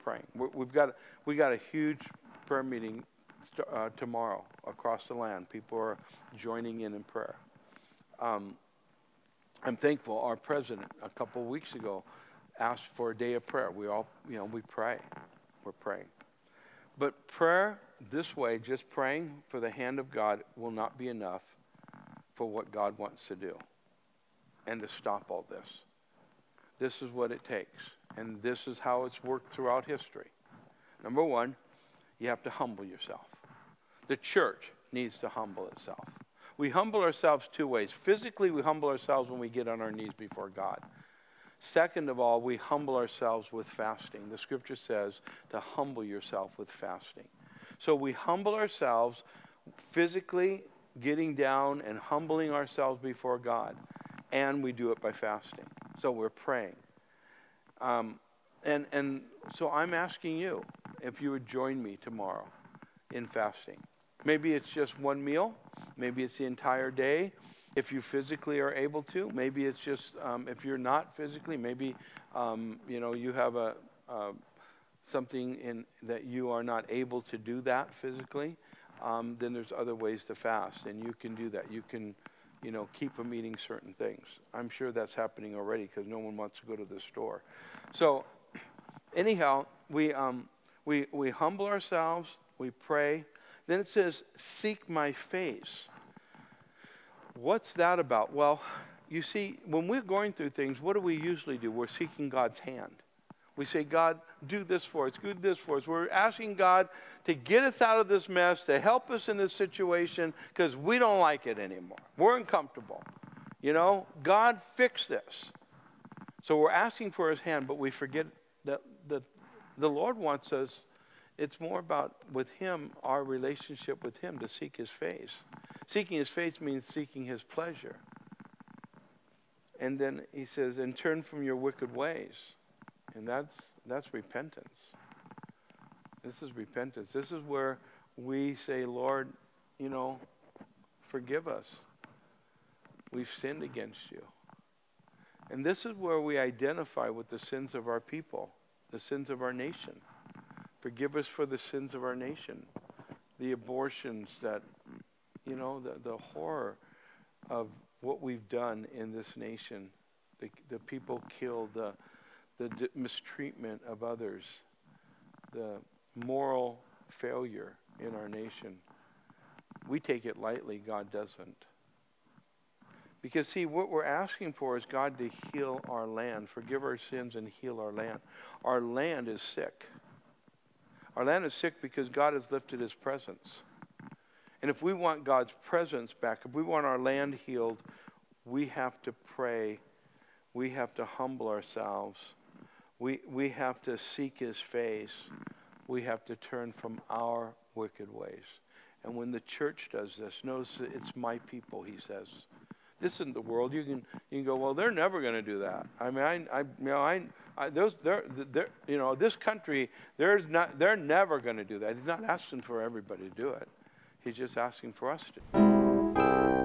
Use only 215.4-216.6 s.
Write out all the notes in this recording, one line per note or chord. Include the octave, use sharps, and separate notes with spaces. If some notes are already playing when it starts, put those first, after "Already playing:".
C3 G3 G#3 E4 F#4 E5
C2 E4 G#4 G5 E6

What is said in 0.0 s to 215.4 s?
praying. We've got, we got a huge prayer meeting uh, tomorrow across the land. People are joining in in prayer. Um, I'm thankful. Our president, a couple of weeks ago, asked for a day of prayer. We all, you know, we pray. We're praying. But prayer this way, just praying for the hand of God, will not be enough for what God wants to do and to stop all this. This is what it takes. And this is how it's worked throughout history. Number one, you have to humble yourself. The church needs to humble itself. We humble ourselves two ways. Physically, we humble ourselves when we get on our knees before God. Second of all, we humble ourselves with fasting. The scripture says to humble yourself with fasting. So we humble ourselves physically, getting down and humbling ourselves before God. And we do it by fasting. So we're praying. Um, and, and so I'm asking you if you would join me tomorrow in fasting. Maybe it's just one meal. Maybe it's the entire day if you physically are able to. Maybe it's just um, if you're not physically. Maybe um, you know you have a uh, something in that you are not able to do that physically. Um, then there's other ways to fast, and you can do that. You can, you know, keep from eating certain things. I'm sure that's happening already because no one wants to go to the store. So, anyhow, we um, we we humble ourselves. We pray. Then it says, "Seek my face." What's that about? Well, you see, when we're going through things, what do we usually do? We're seeking God's hand. We say, God, do this for us, do this for us. We're asking God to get us out of this mess, to help us in this situation, because we don't like it anymore. We're uncomfortable. You know, God, fix this. So we're asking for his hand, but we forget that, that the Lord wants us, it's more about with him, our relationship with him, to seek his face. Seeking his face means seeking his pleasure. And then he says, and turn from your wicked ways. And that's, that's repentance. This is repentance. This is where we say, Lord, you know, forgive us. We've sinned against you. And this is where we identify with the sins of our people, the sins of our nation. Forgive us for the sins of our nation, the abortions that, you know, the, the horror of what we've done in this nation, the, the people killed, the, the d- mistreatment of others, the moral failure in our nation. We take it lightly, God doesn't. Because, see, what we're asking for is God to heal our land, forgive our sins, and heal our land. Our land is sick. Our land is sick because God has lifted his presence. And if we want God's presence back, if we want our land healed, we have to pray. We have to humble ourselves. We, we have to seek his face. We have to turn from our wicked ways. And when the church does this, notice it's my people, he says. This isn't the world. You can you can go, well, they're never going to do that. I mean, I, I you know, I, I those they're, they're you know, this country, there's not, they're never going to do that. He's not asking for everybody to do it. He's just asking for us to